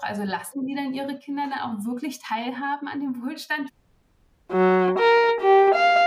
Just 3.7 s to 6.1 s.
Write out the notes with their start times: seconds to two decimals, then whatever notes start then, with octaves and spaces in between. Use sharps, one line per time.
4.52 F#3
4.99 A#4
5.41 G4
5.74 F5